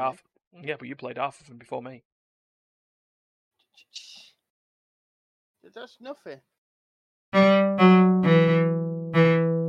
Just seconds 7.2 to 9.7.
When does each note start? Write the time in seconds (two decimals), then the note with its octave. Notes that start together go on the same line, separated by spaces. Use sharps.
7.34 G3
7.79 F#3
8.24 E3
9.14 E3